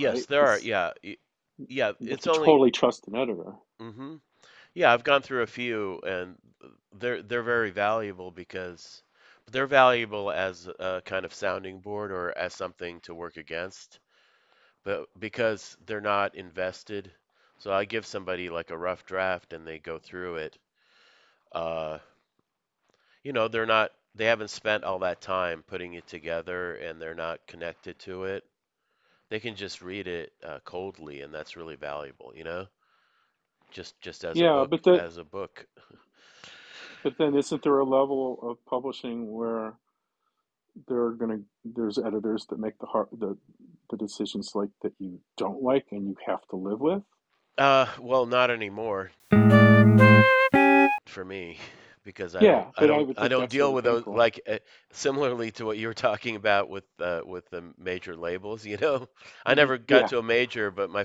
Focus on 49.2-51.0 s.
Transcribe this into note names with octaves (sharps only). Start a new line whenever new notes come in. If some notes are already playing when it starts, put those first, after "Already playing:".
A2 G#3
D5
C5
C#4 G4 G#5